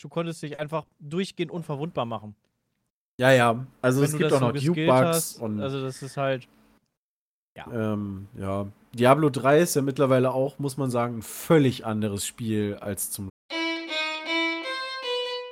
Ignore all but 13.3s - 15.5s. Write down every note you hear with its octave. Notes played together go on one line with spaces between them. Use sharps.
E4
D#4
E4
C5
B4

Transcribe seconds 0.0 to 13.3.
Du konntest dich einfach durchgehend unverwundbar machen. ja, ja. Also Wenn es gibt auch noch so Duke geskillt Bugs hast. und Also das ist halt. Ähm, ja. Diablo 3 ist ja mittlerweile auch, muss man sagen, ein völlig anderes Spiel als zum